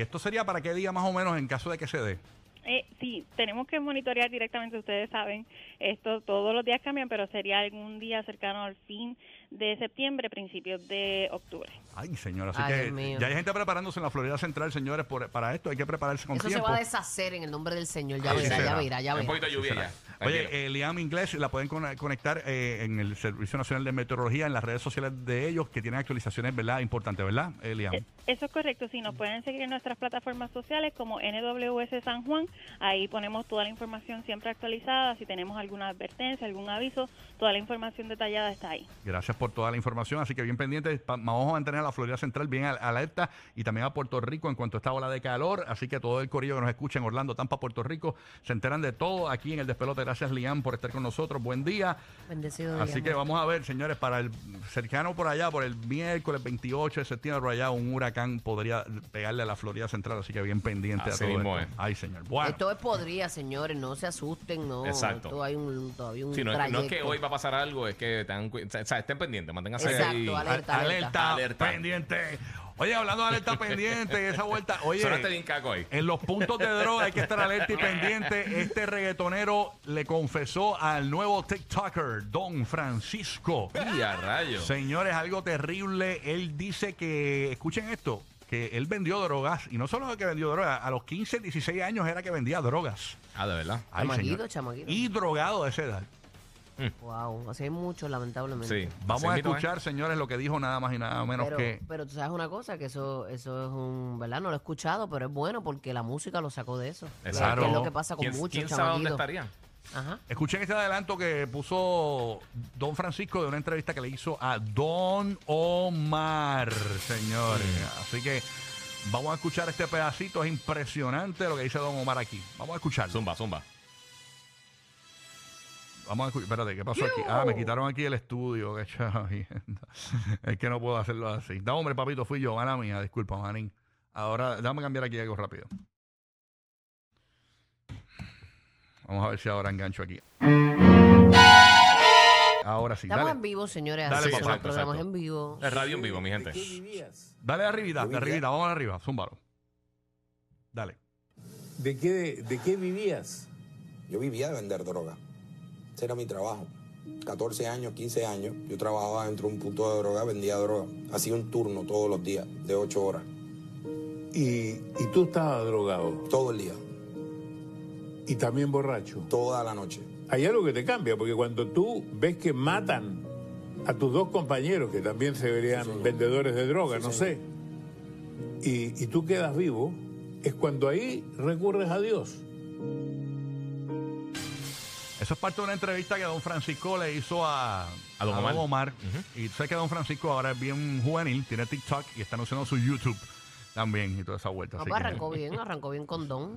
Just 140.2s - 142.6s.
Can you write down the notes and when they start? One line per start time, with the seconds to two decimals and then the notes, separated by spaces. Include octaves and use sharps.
140.40 D3
140.78 F2 G#2 F#3 A#3
141.33 F5 F#5 G#5 A#5 B5 F#6
141.98 A4 A#4 D#5 F5 B5